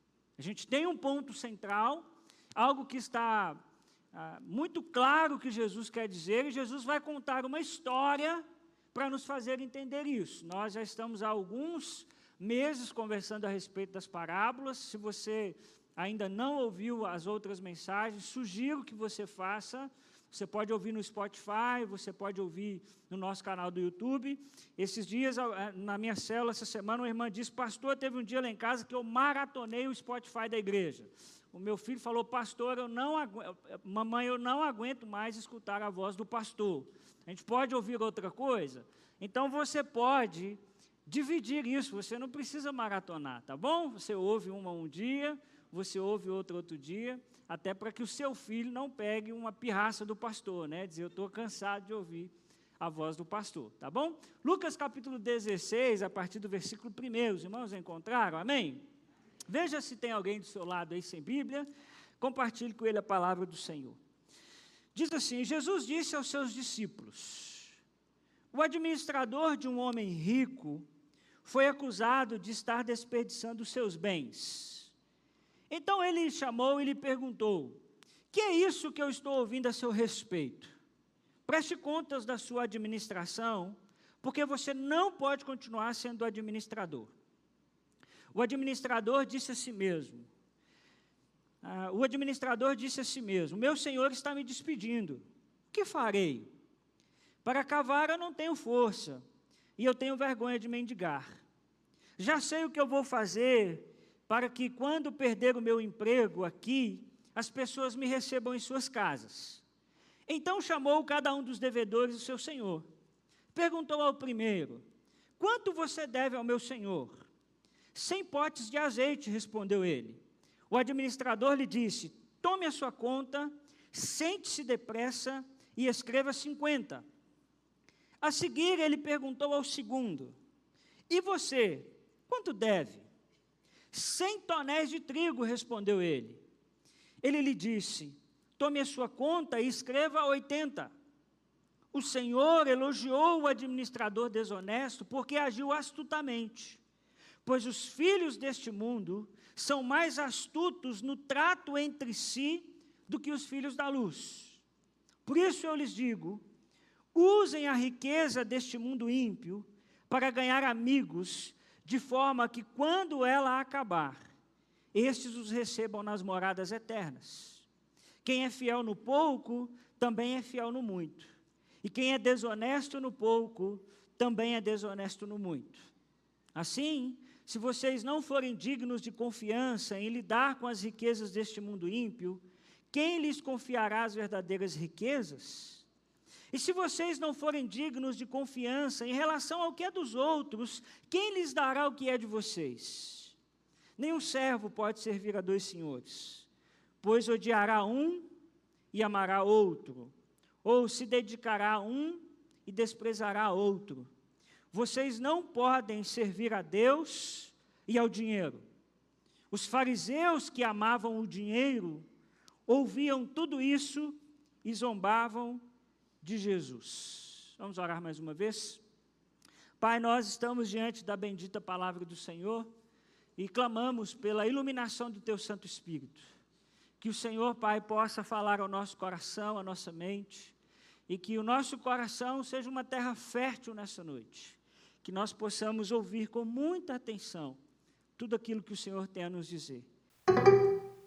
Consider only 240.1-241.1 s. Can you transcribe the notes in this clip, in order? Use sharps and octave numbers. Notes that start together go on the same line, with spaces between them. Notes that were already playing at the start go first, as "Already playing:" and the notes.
F#4
B3
G4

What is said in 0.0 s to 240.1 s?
A gente tem um ponto central, algo que está ah, muito claro que Jesus quer dizer, e Jesus vai contar uma história para nos fazer entender isso. Nós já estamos há alguns meses conversando a respeito das parábolas. Se você ainda não ouviu as outras mensagens, sugiro que você faça. Você pode ouvir no Spotify, você pode ouvir no nosso canal do YouTube. Esses dias, na minha célula, essa semana, uma irmã disse: Pastor, teve um dia lá em casa que eu maratonei o Spotify da igreja. O meu filho falou: Pastor, eu não aguento, mamãe, eu não aguento mais escutar a voz do pastor. A gente pode ouvir outra coisa? Então você pode dividir isso, você não precisa maratonar, tá bom? Você ouve uma um dia, você ouve outra outro dia, até para que o seu filho não pegue uma pirraça do pastor, né? Dizer, eu estou cansado de ouvir a voz do pastor, tá bom? Lucas capítulo 16, a partir do versículo 1, os irmãos encontraram, amém? Veja se tem alguém do seu lado aí sem Bíblia, compartilhe com ele a palavra do Senhor. Diz assim: Jesus disse aos seus discípulos: O administrador de um homem rico foi acusado de estar desperdiçando seus bens. Então ele chamou e lhe perguntou: Que é isso que eu estou ouvindo a seu respeito? Preste contas da sua administração, porque você não pode continuar sendo administrador. O administrador disse a si mesmo: ah, o administrador disse a si mesmo: Meu senhor está me despedindo. O que farei? Para cavar eu não tenho força, e eu tenho vergonha de mendigar. Já sei o que eu vou fazer para que, quando perder o meu emprego aqui, as pessoas me recebam em suas casas. Então chamou cada um dos devedores o seu senhor. Perguntou ao primeiro: Quanto você deve ao meu senhor? Cem potes de azeite, respondeu ele. O administrador lhe disse: Tome a sua conta, sente-se depressa e escreva 50. A seguir, ele perguntou ao segundo: E você, quanto deve? Cem tonéis de trigo, respondeu ele. Ele lhe disse: Tome a sua conta e escreva 80. O Senhor elogiou o administrador desonesto porque agiu astutamente pois os filhos deste mundo são mais astutos no trato entre si do que os filhos da luz. Por isso eu lhes digo: usem a riqueza deste mundo ímpio para ganhar amigos, de forma que, quando ela acabar, estes os recebam nas moradas eternas. Quem é fiel no pouco, também é fiel no muito. E quem é desonesto no pouco, também é desonesto no muito. Assim, se vocês não forem dignos de confiança em lidar com as riquezas deste mundo ímpio, quem lhes confiará as verdadeiras riquezas? E se vocês não forem dignos de confiança em relação ao que é dos outros, quem lhes dará o que é de vocês? Nenhum servo pode servir a dois senhores, pois odiará um e amará outro, ou se dedicará a um e desprezará outro. Vocês não podem servir a Deus e ao dinheiro. Os fariseus que amavam o dinheiro ouviam tudo isso e zombavam de Jesus. Vamos orar mais uma vez? Pai, nós estamos diante da bendita palavra do Senhor e clamamos pela iluminação do Teu Santo Espírito. Que o Senhor, Pai, possa falar ao nosso coração, à nossa mente, e que o nosso coração seja uma terra fértil nessa noite. Que nós possamos ouvir com muita atenção tudo aquilo que o Senhor tem a nos dizer.